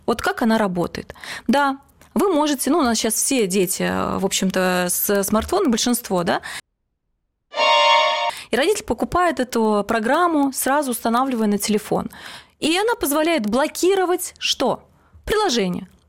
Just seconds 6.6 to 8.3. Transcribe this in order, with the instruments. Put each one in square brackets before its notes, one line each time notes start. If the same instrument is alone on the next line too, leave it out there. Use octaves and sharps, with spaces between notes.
[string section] D5 D#5 F5 A#5 C6 C#6